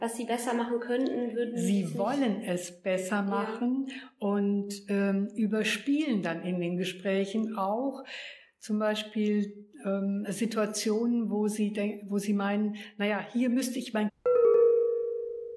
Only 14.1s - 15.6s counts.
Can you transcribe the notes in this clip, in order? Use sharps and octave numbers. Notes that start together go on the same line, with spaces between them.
B4
A#4
G#4
A#4